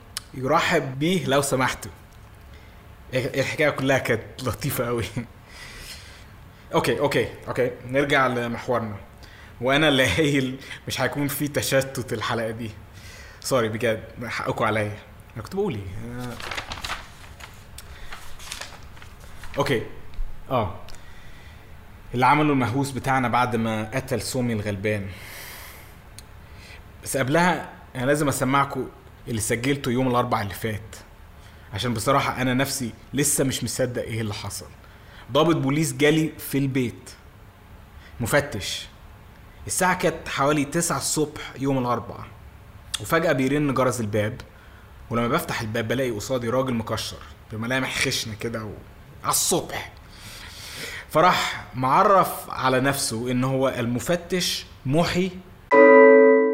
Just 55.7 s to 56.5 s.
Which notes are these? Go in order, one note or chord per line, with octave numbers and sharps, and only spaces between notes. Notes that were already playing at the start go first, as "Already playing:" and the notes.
C4 D#4 A4 C#5 B5 B6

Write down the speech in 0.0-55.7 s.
يرحب بيه لو سمحتوا. الحكاية كلها كانت لطيفة قوي okay okay okay نرجع لمحورنا. وأنا اللي قايل مش هيكون في تشتت الحلقة دي. sorry بجد حقكم عليا. أنا كنت بقول إيه. okay آه. اللي عمله المهووس بتاعنا بعد ما قتل سومي الغلبان. بس قبلها أنا لازم أسمعكم اللي سجلته يوم الأربع اللي فات. عشان بصراحة أنا نفسي لسه مش مصدق إيه اللي حصل. ضابط بوليس جالي في البيت. مفتش. الساعة كانت حوالي تسعة الصبح يوم الأربعاء وفجأة بيرن جرس الباب. ولما بفتح الباب بلاقي قصادي راجل مكشر بملامح خشنة كده و... على الصبح. فراح معرف على نفسه إن هو المفتش محي